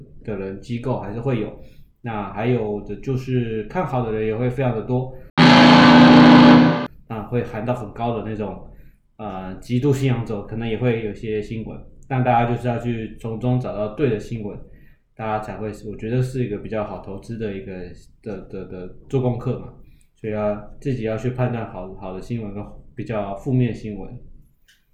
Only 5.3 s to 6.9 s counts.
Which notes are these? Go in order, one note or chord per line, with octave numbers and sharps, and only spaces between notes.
E2 C#3